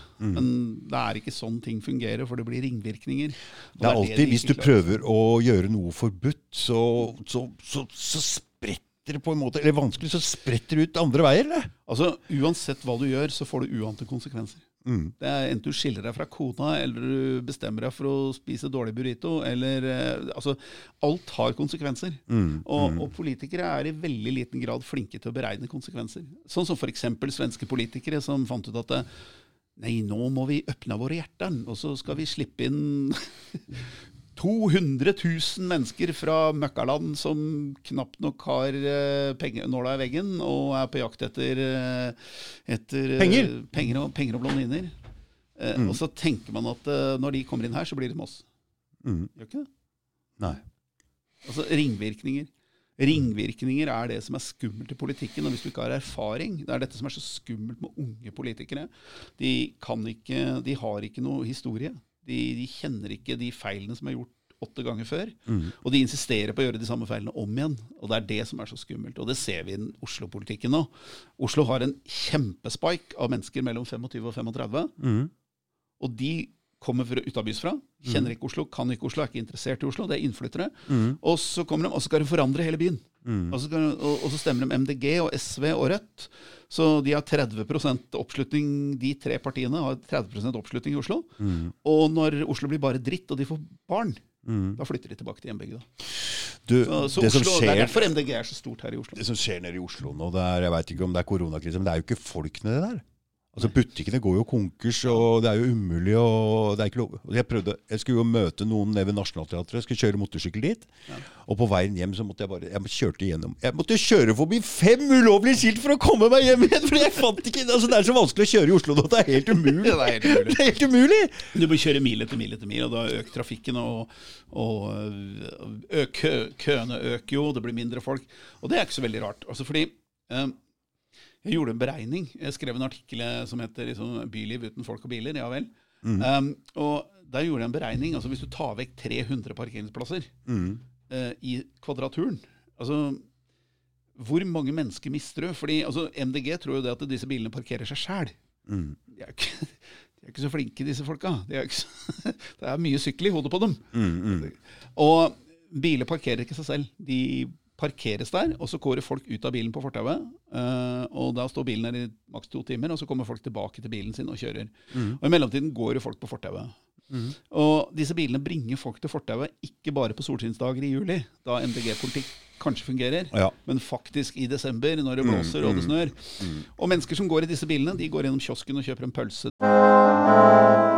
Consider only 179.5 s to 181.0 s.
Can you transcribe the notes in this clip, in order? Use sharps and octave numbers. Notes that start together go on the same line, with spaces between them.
G#2 G#3 C4 C5
C5
D4
A2 G#3 C4 E4